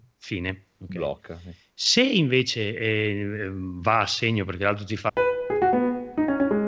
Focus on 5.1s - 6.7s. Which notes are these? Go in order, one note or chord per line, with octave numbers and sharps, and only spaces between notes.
B4
G#4
F#4
B3
D#4
C#4
C#4
G#3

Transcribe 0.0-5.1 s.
fine. Blocca. Se invece eh, va a segno perché l'altro ti fa,